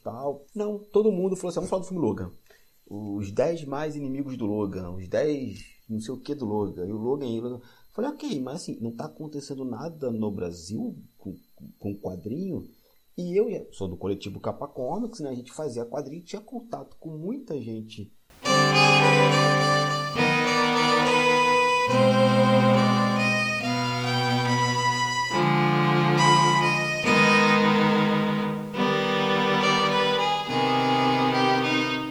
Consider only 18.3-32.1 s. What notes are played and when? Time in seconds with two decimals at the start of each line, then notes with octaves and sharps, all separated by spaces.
18.43 D3 G3 C4 D5
18.73 G#4
19.01 B4
19.29 D5
19.58 D5
19.87 D5
20.15 D#3 B3 D#5
20.44 D5
20.73 D5
21.02 B4
21.87 B2 G#3 C4 C5
22.73 D5
23.16 D#5
23.60 B2 B3 F5
24.03 G5
24.45 B5
25.31 D3 F3 G#3
26.17 B5
26.61 D#5
27.03 D#3 G#3 B3 D#5
28.75 D#3 G3 B3
29.62 D5
29.90 B4
30.19 G#4
30.47 C3 D#3 B3 G#4
31.33 G4
31.62 D#4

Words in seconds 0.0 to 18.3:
tal. Não, todo mundo falou assim, vamos falar do filme Logan. Os 10 mais inimigos do Logan, os 10 não sei o que do Logan. E o Logan, e o Logan Falei, ok, mas assim, não está acontecendo nada no Brasil com, com quadrinho. E eu sou do coletivo Capa Comics, né? A gente fazia quadrinho, tinha contato com muita gente